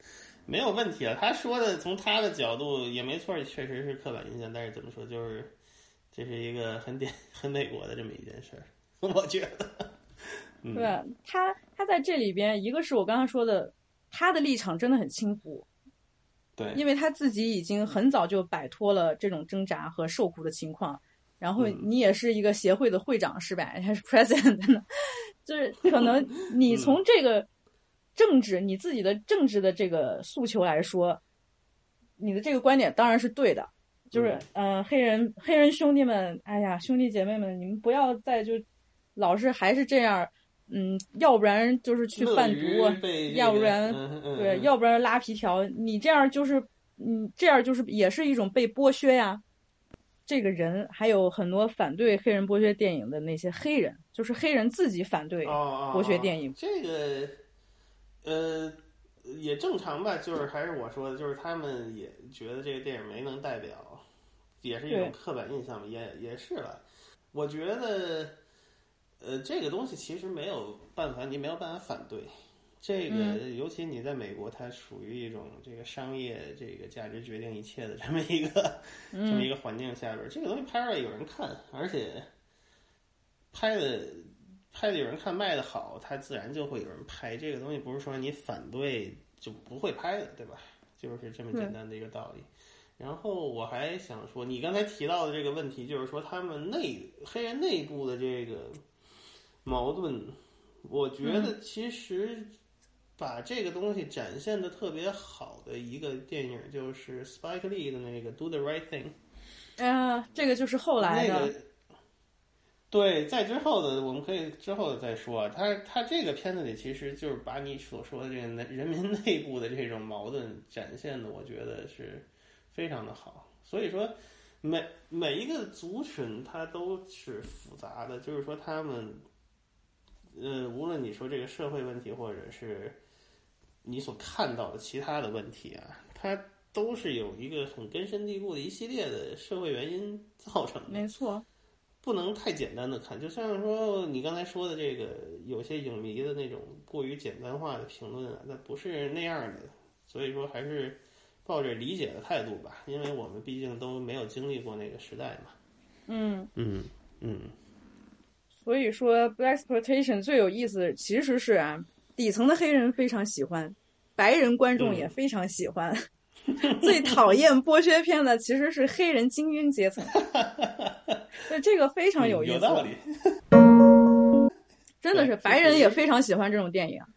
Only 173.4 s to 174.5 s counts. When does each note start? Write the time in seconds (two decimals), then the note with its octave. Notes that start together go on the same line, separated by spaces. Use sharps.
173.52 A#3 C#5
173.80 C#5
174.06 C#5
174.33 C#4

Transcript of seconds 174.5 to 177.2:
真的是白人也非常喜欢这种电影，